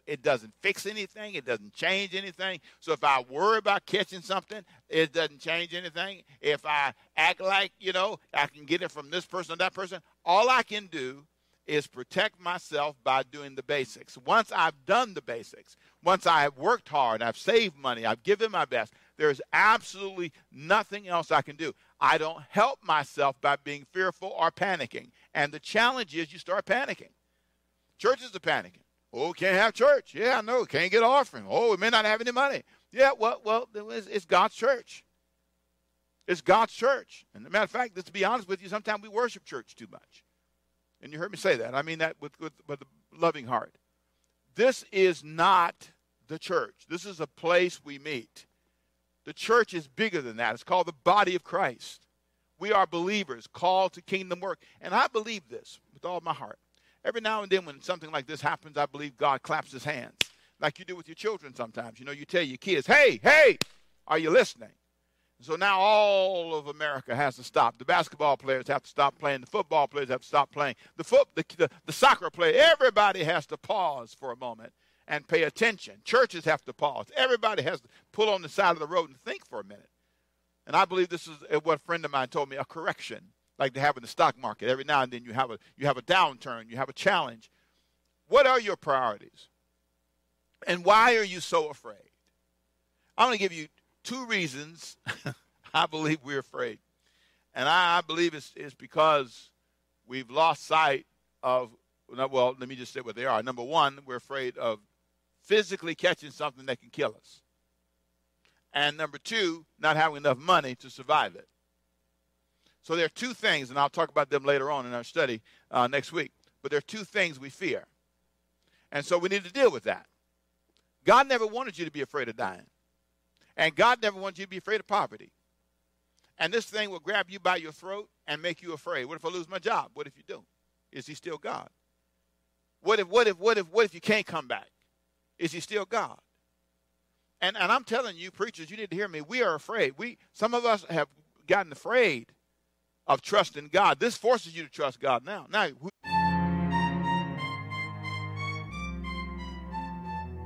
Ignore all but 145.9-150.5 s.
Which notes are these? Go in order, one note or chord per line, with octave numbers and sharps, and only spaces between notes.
E2 C#3 F3 A5
A#5
A#5
G#2 D#3 C6
C6
C6
C#6
C2 C3 F3 D6
C6
B5
A5
E2 B2 A5